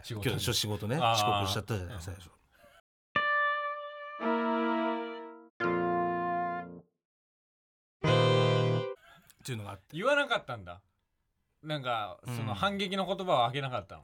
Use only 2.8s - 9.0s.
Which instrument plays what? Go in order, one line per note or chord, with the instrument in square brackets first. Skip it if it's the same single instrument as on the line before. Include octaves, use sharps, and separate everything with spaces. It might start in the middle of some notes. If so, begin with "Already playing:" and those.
[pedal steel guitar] D5
[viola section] A#3 E4 A#4
[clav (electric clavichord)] F2 A#2 [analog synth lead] F4
[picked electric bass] A#2 D#3 [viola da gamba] G4 B4 C5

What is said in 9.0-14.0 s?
ていうのがあって。言わなかったんだなんかその反撃の言葉をあげなかったの？